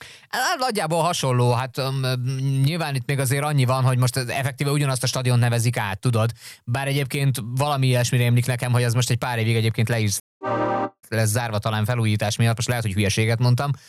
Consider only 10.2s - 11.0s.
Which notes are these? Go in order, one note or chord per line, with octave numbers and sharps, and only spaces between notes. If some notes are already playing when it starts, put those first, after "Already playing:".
A#2 G3 C4 D#4 G4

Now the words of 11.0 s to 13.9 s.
lesz zárva talán felújítás miatt, most lehet, hogy hülyeséget mondtam,